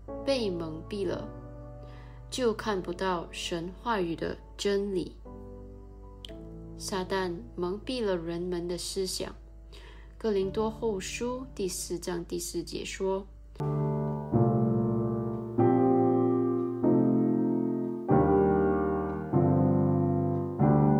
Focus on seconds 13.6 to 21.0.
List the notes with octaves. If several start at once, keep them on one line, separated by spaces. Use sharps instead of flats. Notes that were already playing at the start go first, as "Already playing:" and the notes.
Already playing: D2 D3 A3 D4 G4
C2 A#2 F3 A3
A#2 F3 C4 G4
C3 F3 A3 D#4
D#2 D#3 G3 D4 G4
G2 D3 F3 C4
D2 D3 G3 D4 G4